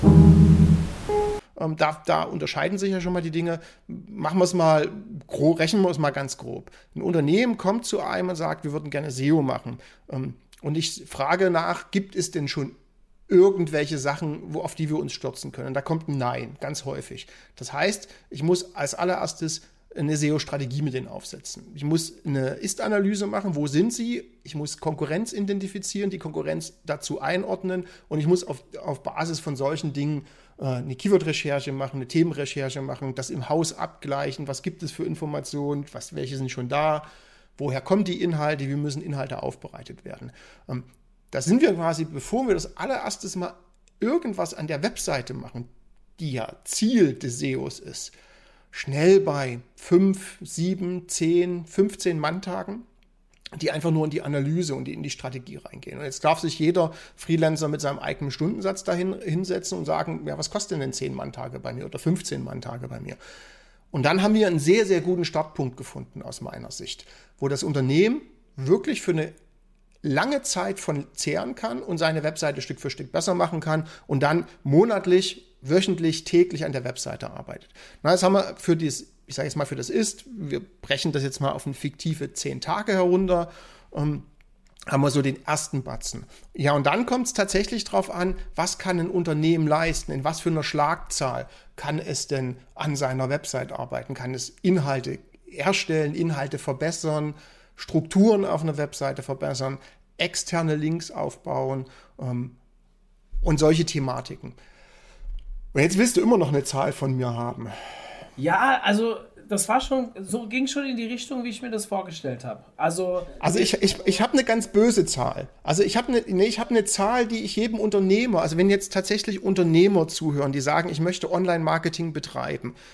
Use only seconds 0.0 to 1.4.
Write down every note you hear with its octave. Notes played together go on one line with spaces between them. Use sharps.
E2 D#3 E3 G3 G#3
G#4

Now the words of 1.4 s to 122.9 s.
Ähm, da, da unterscheiden sich ja schon mal die Dinge. Machen wir es mal grob, rechnen wir es mal ganz grob. Ein Unternehmen kommt zu einem und sagt, wir würden gerne SEO machen. Ähm, und ich frage nach, gibt es denn schon irgendwelche Sachen, wo, auf die wir uns stürzen können? Da kommt ein Nein, ganz häufig. Das heißt, ich muss als allererstes eine SEO-Strategie mit denen aufsetzen. Ich muss eine Ist-Analyse machen, wo sind sie? Ich muss Konkurrenz identifizieren, die Konkurrenz dazu einordnen und ich muss auf, auf Basis von solchen Dingen äh, eine Keyword-Recherche machen, eine Themenrecherche machen, das im Haus abgleichen, was gibt es für Informationen, was, welche sind schon da, woher kommen die Inhalte, wie müssen Inhalte aufbereitet werden. Ähm, da sind wir quasi, bevor wir das allererstes Mal irgendwas an der Webseite machen, die ja Ziel des SEOs ist, schnell bei fünf, sieben, zehn, 15 Manntagen, die einfach nur in die Analyse und in die Strategie reingehen. Und jetzt darf sich jeder Freelancer mit seinem eigenen Stundensatz dahin hinsetzen und sagen, ja, was kostet denn 10 Manntage bei mir oder 15 Manntage bei mir? Und dann haben wir einen sehr, sehr guten Startpunkt gefunden aus meiner Sicht, wo das Unternehmen wirklich für eine lange Zeit von zehren kann und seine Webseite Stück für Stück besser machen kann und dann monatlich wöchentlich, täglich an der Webseite arbeitet. Na, das haben wir für dieses, ich sage jetzt mal für das Ist, wir brechen das jetzt mal auf eine fiktive zehn Tage herunter, ähm, haben wir so den ersten Batzen. Ja, und dann kommt es tatsächlich drauf an, was kann ein Unternehmen leisten, in was für einer Schlagzahl kann es denn an seiner Website arbeiten, kann es Inhalte erstellen, Inhalte verbessern, Strukturen auf einer Webseite verbessern, externe Links aufbauen ähm, und solche Thematiken. Und jetzt willst du immer noch eine Zahl von mir haben. Ja, also das war schon, so ging schon in die Richtung, wie ich mir das vorgestellt habe. Also, also ich, ich, ich habe eine ganz böse Zahl. Also ich habe eine, nee, ich habe eine Zahl, die ich jedem Unternehmer, also wenn jetzt tatsächlich Unternehmer zuhören, die sagen, ich möchte Online-Marketing betreiben,